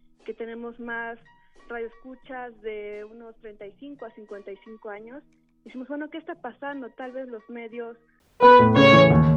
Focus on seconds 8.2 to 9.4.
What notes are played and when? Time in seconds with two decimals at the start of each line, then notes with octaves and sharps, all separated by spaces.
8.42 B3 B4
8.59 A2
8.76 C#3 C#5
8.93 E3
9.10 D#2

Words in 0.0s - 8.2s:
que tenemos más radioescuchas de unos 35 a 55 años. Dijimos, bueno, ¿qué está pasando? Tal vez los medios